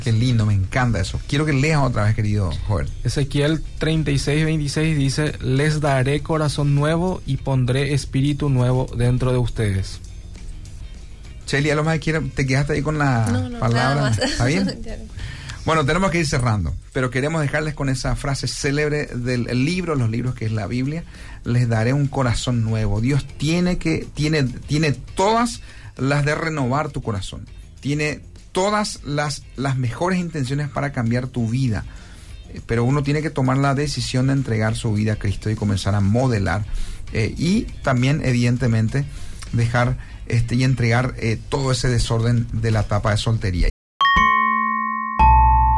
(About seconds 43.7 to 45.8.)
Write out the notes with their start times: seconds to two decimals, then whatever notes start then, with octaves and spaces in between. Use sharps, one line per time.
44.01 C#6 A#6
44.16 A3 C6 C#7
45.19 B1 A2 A5